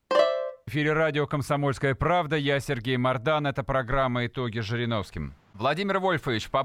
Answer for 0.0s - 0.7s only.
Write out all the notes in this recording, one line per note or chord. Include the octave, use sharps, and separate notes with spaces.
C5 D5 E5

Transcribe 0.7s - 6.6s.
эфире радио «Комсомольская правда». Я Сергей Мордан. Это программа «Итоги с Жириновским». Владимир Вольфович, по